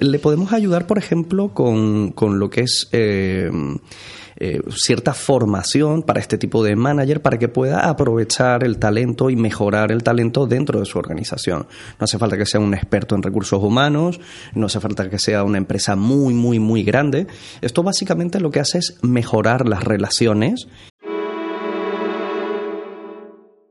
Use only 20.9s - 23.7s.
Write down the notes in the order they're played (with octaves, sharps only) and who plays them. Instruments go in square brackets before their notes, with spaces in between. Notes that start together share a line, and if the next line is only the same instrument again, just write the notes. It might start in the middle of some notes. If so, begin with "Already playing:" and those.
[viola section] G3 A3 E4 F#4 G#4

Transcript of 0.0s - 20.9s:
le podemos ayudar, por ejemplo, con, con lo que es... Eh, eh, cierta formación para este tipo de manager para que pueda aprovechar el talento y mejorar el talento dentro de su organización. No hace falta que sea un experto en recursos humanos, no hace falta que sea una empresa muy, muy, muy grande. Esto básicamente lo que hace es mejorar las relaciones